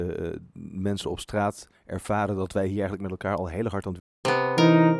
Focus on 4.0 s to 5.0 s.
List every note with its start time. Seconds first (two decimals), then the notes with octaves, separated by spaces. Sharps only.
4.25 C3 B3
4.58 E3 D#4 A#4